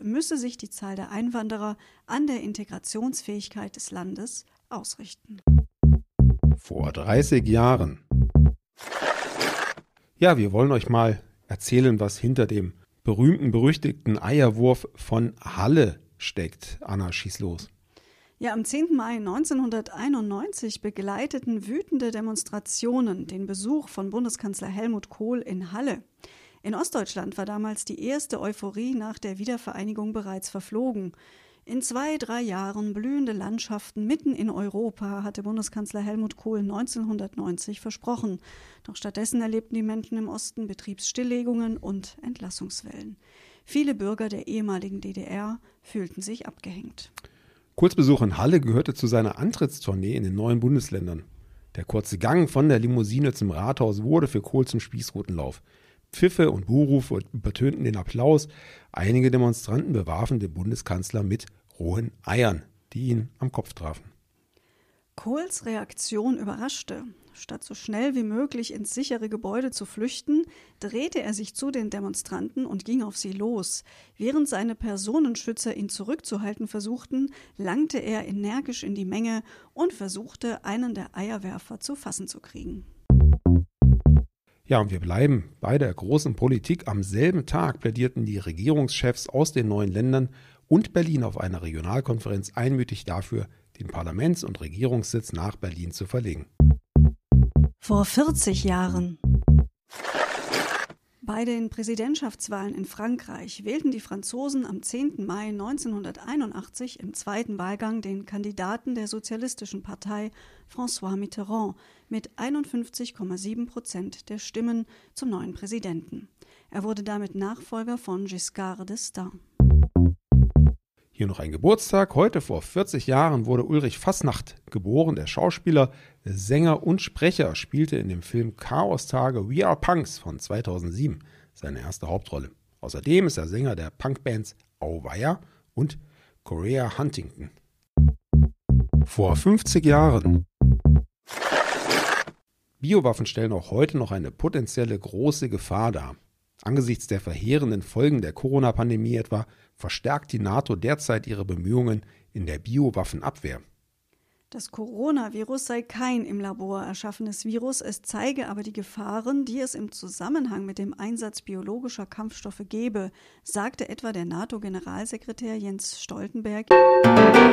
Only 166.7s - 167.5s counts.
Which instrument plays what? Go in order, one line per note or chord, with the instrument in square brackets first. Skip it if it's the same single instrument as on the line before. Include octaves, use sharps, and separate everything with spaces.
[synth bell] F#4 C5 A5
[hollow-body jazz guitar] A#2
G3 A3 C#4
B3 G4 A#4